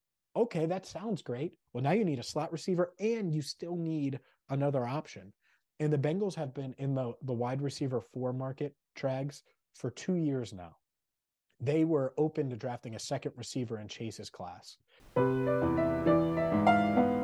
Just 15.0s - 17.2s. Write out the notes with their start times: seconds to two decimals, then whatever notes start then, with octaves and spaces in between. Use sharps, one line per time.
15.16 C3 B4
15.47 D5
15.62 E2
15.77 E5
16.06 E3 D5
16.37 E5
16.52 G#2
16.67 F5
16.96 B3 F5